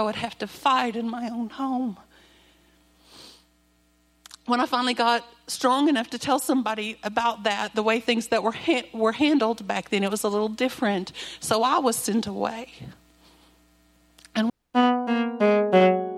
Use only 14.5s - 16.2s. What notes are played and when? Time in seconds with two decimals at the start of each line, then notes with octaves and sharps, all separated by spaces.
14.75 B3
15.07 A#3
15.41 G#3
15.73 F#3